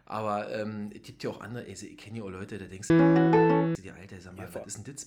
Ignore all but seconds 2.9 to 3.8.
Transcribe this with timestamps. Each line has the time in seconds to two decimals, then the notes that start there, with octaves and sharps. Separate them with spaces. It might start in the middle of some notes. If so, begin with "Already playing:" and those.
Already playing: E3
2.99 C#4
3.16 F#4
3.33 A4
3.49 C#4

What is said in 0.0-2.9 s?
Aber ähm, es gibt ja auch andere, ey, ich kenne ja auch Leute, da denkst